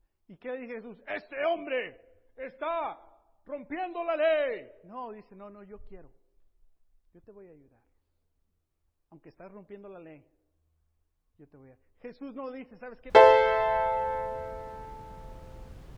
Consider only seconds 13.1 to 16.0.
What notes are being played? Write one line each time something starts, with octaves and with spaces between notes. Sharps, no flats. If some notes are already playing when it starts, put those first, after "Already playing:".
A4 C5 E5